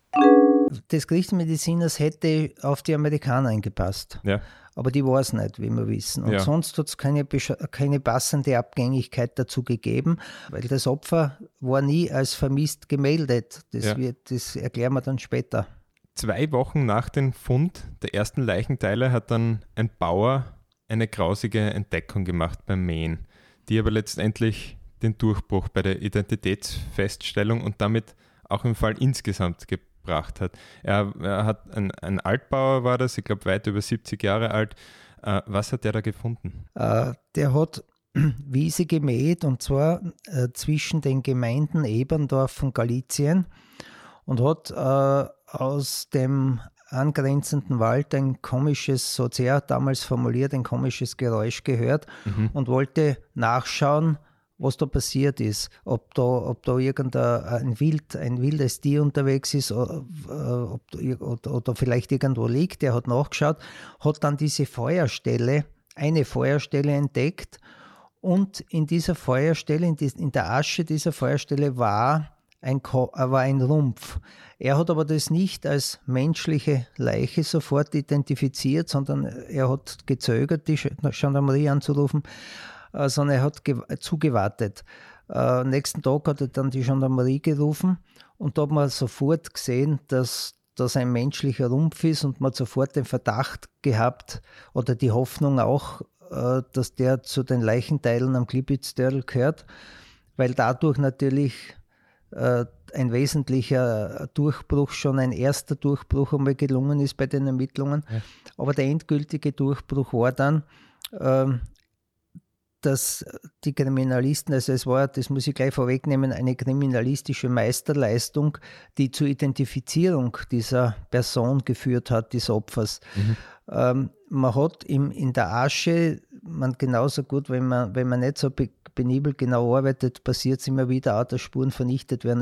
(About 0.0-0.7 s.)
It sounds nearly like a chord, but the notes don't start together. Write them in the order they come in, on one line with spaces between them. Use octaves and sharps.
F#5 D4 C#4 G#4 B4